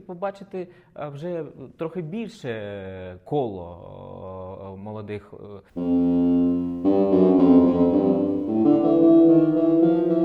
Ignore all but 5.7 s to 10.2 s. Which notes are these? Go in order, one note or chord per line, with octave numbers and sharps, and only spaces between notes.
F2
G2
F#2
F2
F2
G2
A2
D3
E3
E3
D#3
E3
F3
E3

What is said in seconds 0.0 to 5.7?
побачити е, вже трохи більше коло молодих